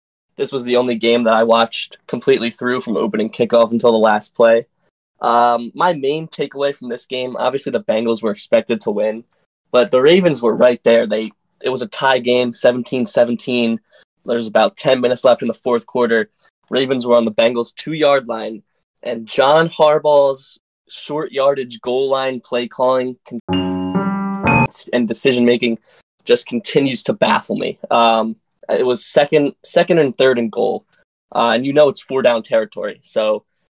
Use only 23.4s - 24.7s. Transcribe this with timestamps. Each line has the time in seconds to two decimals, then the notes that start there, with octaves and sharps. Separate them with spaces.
23.49 F#2 F7
23.95 G3
24.43 F1 D#2 D#7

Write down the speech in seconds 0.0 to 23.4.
this was the only game that I watched completely through from opening kickoff until the last play. Um, my main takeaway from this game, obviously, the Bengals were expected to win, but the Ravens were right there. They it was a tie game, 17-17. There's about 10 minutes left in the fourth quarter. Ravens were on the Bengals two yard line, and John Harbaugh's short yardage goal line play calling